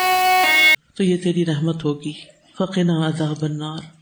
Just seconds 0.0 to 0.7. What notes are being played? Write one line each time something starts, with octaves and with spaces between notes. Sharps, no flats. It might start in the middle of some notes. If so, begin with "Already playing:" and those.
Already playing: F#4
D#4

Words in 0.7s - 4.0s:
تو یہ تیری رحمت ہوگی۔ فقنا ادا بنار